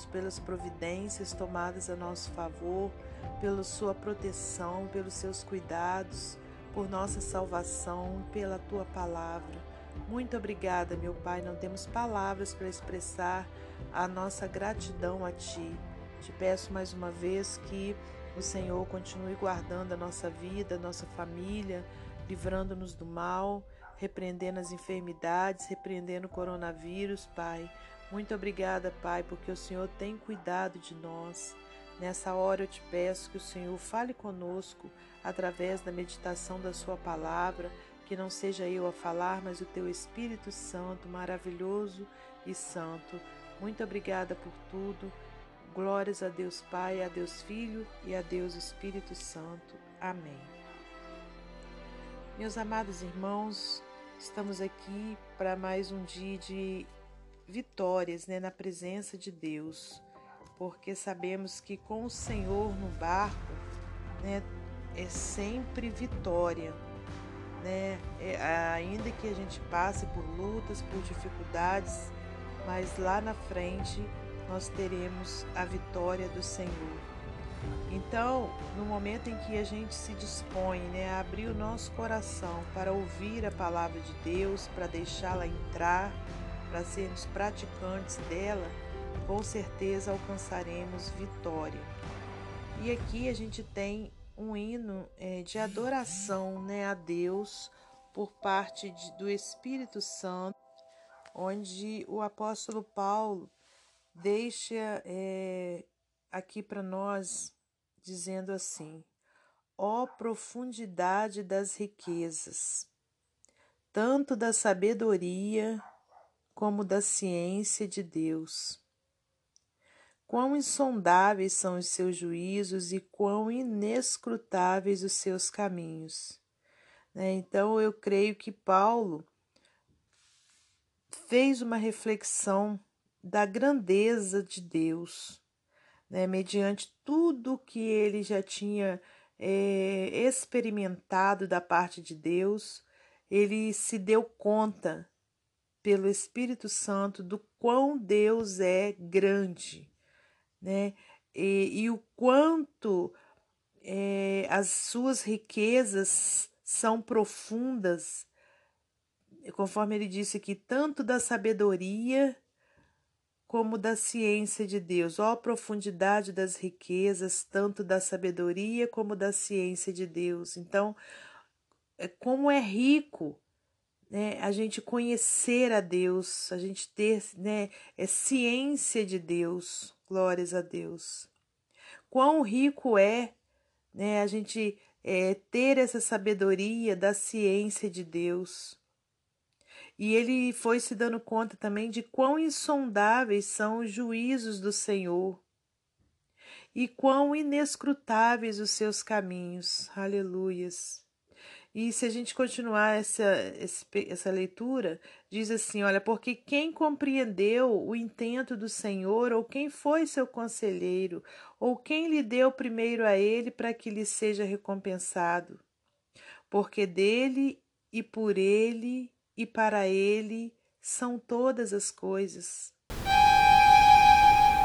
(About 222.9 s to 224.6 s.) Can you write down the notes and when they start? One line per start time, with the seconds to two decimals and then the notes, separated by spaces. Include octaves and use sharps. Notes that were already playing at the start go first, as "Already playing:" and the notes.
223.07 G5 G#5